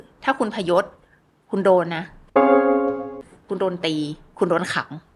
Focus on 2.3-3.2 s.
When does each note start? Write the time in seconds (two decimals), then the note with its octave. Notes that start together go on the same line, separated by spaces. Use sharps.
2.36 C4 C#4 G#4 C5 C#5 F5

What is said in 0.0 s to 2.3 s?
ถ้าคุณพยศคุณโดนนะ